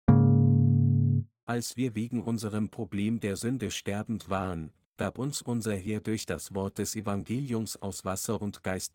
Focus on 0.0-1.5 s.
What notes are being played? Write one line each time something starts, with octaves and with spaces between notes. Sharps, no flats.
G#2 C#3 A#3